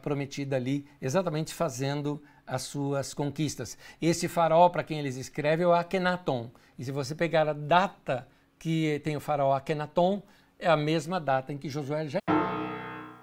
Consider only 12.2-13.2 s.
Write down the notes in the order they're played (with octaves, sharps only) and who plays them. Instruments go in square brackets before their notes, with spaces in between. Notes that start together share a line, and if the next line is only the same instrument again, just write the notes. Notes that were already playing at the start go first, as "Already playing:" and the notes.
[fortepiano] B1 D#3 A4